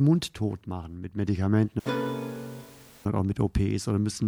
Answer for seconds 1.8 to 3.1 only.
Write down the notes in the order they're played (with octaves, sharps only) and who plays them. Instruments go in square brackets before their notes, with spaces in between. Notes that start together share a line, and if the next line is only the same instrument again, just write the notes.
[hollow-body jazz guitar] C3 A#3 C#4 A4 B4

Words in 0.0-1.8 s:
mundtot machen mit Medikamenten